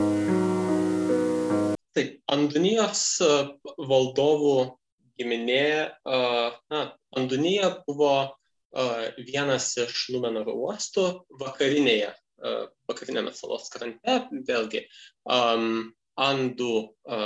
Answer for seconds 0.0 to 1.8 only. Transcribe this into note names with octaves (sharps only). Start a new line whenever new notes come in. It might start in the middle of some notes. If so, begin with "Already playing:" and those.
Already playing: G#2 B3 D#4
F#3
D#4
B3
G#2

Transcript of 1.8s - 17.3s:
taip, Andunijos valdovų giminė, a, na, Andunija buvo a, vienas iš Numenoro uostų vakarinėje, vakarinėme salos krante, vėlgi Andų